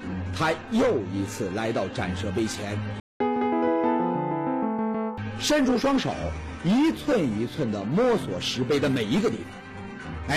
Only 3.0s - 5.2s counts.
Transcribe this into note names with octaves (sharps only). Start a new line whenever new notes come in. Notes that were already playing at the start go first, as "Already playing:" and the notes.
B3 G#4
B3
G#4
E4
E4 B4
B3 A4
F3
D3
E4
C4
A3
A3
A3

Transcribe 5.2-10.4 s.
伸出双手，一寸一寸地摸索石碑的每一个地方。